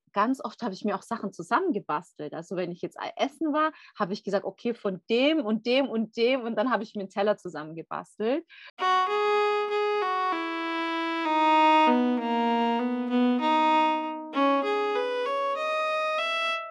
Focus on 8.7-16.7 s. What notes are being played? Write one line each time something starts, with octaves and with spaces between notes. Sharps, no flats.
F#4
G#4
G#4
F#4
E4
D#4
B3
A#3
B3
B3
D#4
C#4
G#4
B4
C#5
D#5
E5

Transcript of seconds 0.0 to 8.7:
ganz oft habe ich mir auch Sachen zusammengebastelt. Also wenn ich jetzt essen war, habe ich gesagt, okay, von dem und dem und dem und dann habe ich mir einen Teller zusammengebastelt.